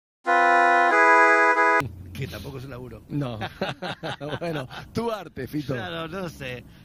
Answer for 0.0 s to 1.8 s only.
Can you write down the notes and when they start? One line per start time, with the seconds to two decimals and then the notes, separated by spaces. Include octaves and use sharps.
0.26 C4 F4 B4
0.90 E4 G#4 B4
1.55 E4 G#4 B4